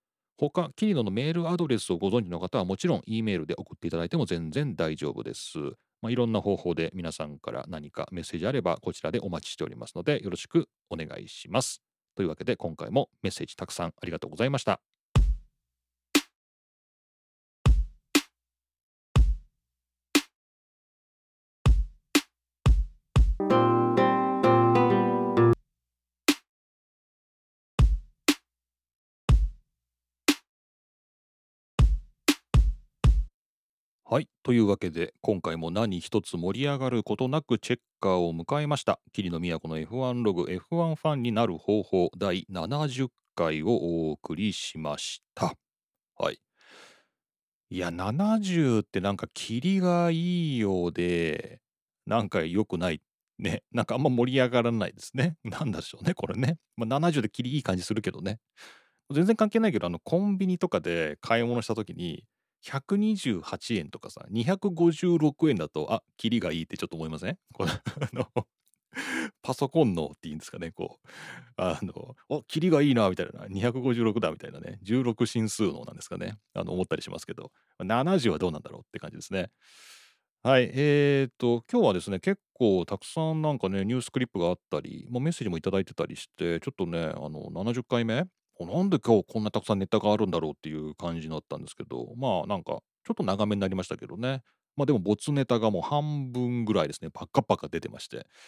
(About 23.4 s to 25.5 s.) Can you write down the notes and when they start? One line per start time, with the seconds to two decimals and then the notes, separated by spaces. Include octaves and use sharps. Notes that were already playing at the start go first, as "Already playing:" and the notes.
Already playing: G3 D#4
23.50 A#2 C4
23.97 G3 C4
24.43 A#2 C4
24.75 B3
24.90 G3
25.37 A#2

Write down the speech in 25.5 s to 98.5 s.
はい。というわけで、今回も何一つ盛り上がることなくチェッカーを迎えました。霧の都の F1 ログ F1 ファンになる方法第70回をお送りしました。はい。いや、70ってなんか霧がいいようで、なんか良くない。ね。なんかあんま盛り上がらないですね。なんでしょうね、これね。まあ、70で霧いい感じするけどね。全然関係ないけど、あの、コンビニとかで買い物した時に、128円とかさ、256円だと、あ、キリがいいってちょっと思いません？この、 あの、パソコンのっていうんですかね、こう、あの、お、キリがいいな、みたいな、256だ、みたいなね、16進数のなんですかね、あの、思ったりしますけど、70はどうなんだろうって感じですね。はい、えー、っと、今日はですね、結構たくさんなんかね、ニュースクリップがあったり、まあ、メッセージもいただいてたりして、ちょっとね、あの、70回目 なんで今日こんなたくさんネタがあるんだろうっていう感じになったんですけど、まあなんかちょっと長めになりましたけどね。まあでもボツネタがもう半分ぐらいですね、パッカパカ出てまして、